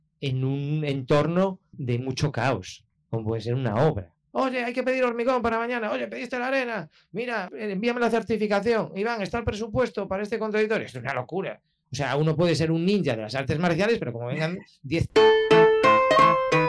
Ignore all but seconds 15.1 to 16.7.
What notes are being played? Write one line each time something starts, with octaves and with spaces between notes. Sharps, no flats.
A2 A4
E3 A3 A4
A2 C5
D#5
E3 A3 C5
D#3 B4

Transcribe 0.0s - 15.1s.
en un entorno de mucho caos, como puede ser una obra. Oye, hay que pedir hormigón para mañana. Oye, pediste la arena. Mira, envíame la certificación. Iván, está el presupuesto para este contradictorio. Es una locura. O sea, uno puede ser un ninja de las artes marciales, pero como vengan 10